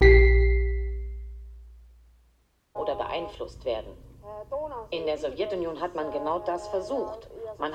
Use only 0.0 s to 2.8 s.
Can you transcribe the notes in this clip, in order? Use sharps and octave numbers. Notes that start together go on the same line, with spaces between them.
A#1 G4 B6 C7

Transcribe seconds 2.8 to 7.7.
oder beeinflusst werden. äh, toona In der Sowjetunion hat man genau das versucht. Man